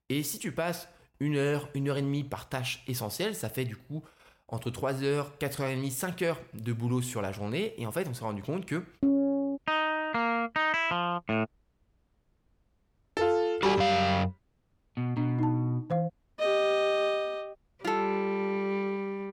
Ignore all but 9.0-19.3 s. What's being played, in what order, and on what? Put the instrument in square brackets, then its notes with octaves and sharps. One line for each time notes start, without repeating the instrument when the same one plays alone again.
[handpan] C#4
[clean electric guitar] D#4
A#3
D#4
E4
F3
A2
[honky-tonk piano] F4 A4
[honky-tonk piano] G3 [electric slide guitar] F#4 A4 G#5
[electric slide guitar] F#2 F5
B2
[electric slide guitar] B2 [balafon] D4
[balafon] D#4 A5
E3 C5 F5
[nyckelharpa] G4 D#5
[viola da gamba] G3 [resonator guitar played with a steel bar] F4 A4